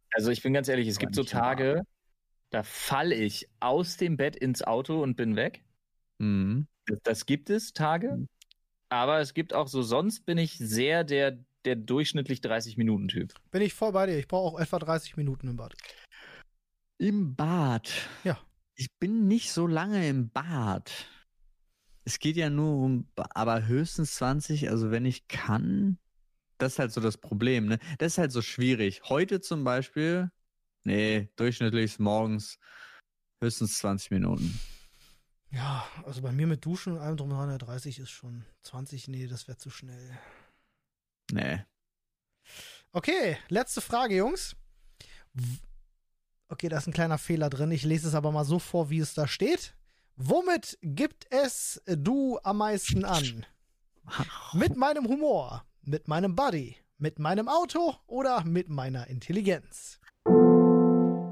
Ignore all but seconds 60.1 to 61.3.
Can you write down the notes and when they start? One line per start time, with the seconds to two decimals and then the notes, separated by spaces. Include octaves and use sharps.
60.26 F3 B3 F4 A4